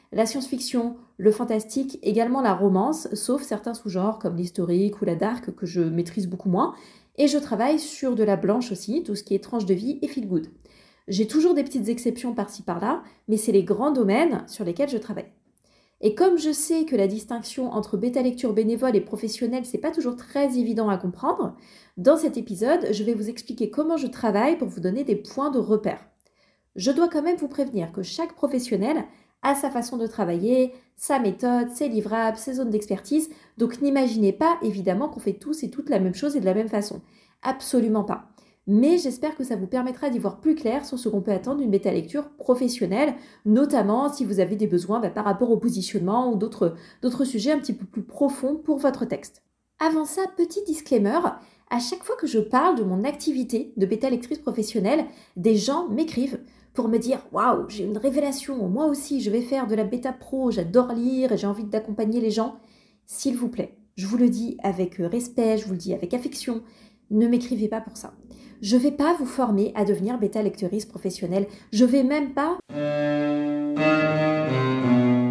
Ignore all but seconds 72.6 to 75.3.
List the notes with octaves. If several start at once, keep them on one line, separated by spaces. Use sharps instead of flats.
D3
D#3
D#3
C3
B2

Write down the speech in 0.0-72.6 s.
la science-fiction, le fantastique, également la romance, sauf certains sous-genres comme l'historique ou la dark que je maîtrise beaucoup moins. Et je travaille sur de la blanche aussi, tout ce qui est tranche de vie et feel good. J'ai toujours des petites exceptions par-ci par-là, mais c'est les grands domaines sur lesquels je travaille. Et comme je sais que la distinction entre bêta lecture bénévole et professionnelle, c'est pas toujours très évident à comprendre, dans cet épisode, je vais vous expliquer comment je travaille pour vous donner des points de repère. Je dois quand même vous prévenir que chaque professionnel a sa façon de travailler, sa méthode, ses livrables, ses zones d'expertise, donc n'imaginez pas évidemment qu'on fait tous et toutes la même chose et de la même façon. Absolument pas. Mais j'espère que ça vous permettra d'y voir plus clair sur ce qu'on peut attendre d'une bêta-lecture professionnelle, notamment si vous avez des besoins bah, par rapport au positionnement ou d'autres sujets un petit peu plus profonds pour votre texte. Avant ça, petit disclaimer, à chaque fois que je parle de mon activité de bêta-lectrice professionnelle, des gens m'écrivent pour me dire waouh, j'ai une révélation, moi aussi je vais faire de la bêta pro, j'adore lire et j'ai envie d'accompagner les gens. S'il vous plaît, je vous le dis avec respect, je vous le dis avec affection, ne m'écrivez pas pour ça. Je ne vais pas vous former à devenir bêta lectrice professionnelle, je vais même pas